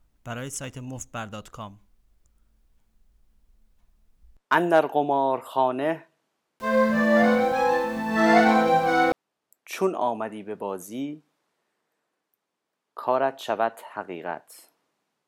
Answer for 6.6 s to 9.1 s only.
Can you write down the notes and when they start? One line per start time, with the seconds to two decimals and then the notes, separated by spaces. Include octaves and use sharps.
6.61 A3 C5
6.92 E3 D5
7.16 F5
7.22 C4 F#5
7.37 G5
7.52 E3 G#5
7.68 A5
7.83 A3
8.13 E3 E5
8.26 F5
8.35 F#5
8.44 C4 G5
8.64 G5
8.75 E3
8.85 F#5